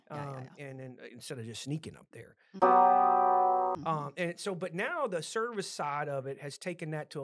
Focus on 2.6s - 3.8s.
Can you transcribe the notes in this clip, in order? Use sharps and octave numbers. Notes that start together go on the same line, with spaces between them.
F#3 B3 G4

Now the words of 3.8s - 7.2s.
Mhm. um, and so, but now the service side of it has taken that to a